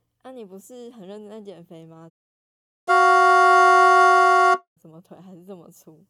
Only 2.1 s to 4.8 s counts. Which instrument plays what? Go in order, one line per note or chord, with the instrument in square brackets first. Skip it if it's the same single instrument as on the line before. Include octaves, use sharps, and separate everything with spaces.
[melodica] F#4 F5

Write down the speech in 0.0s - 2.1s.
啊，你不是很认真在减肥吗？